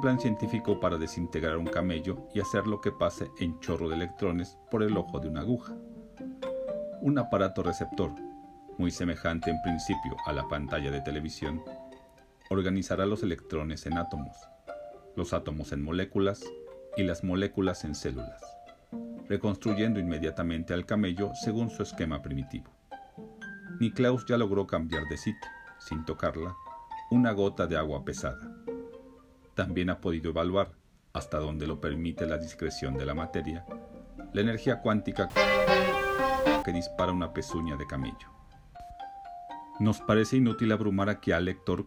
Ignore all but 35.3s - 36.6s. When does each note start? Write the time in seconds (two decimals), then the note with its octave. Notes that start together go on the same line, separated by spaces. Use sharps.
35.36 G3 C5 D5
35.67 F#3 C#5
35.92 G4
36.19 C4
36.46 A3 D4